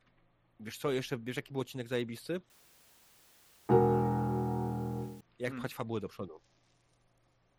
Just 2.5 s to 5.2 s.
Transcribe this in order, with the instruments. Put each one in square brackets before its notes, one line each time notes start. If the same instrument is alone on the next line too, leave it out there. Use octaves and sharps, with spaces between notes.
[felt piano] E1 F#4 A#4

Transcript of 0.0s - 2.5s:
Wiesz co, jeszcze, wiesz jaki był odcinek zajebisty?